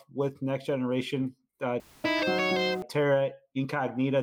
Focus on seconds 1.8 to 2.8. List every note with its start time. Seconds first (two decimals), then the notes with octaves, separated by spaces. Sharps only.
2.04 D#4 E4
2.22 C5
2.27 F#3
2.39 C#5
2.51 F#3
2.56 C5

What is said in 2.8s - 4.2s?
Terra Incognita,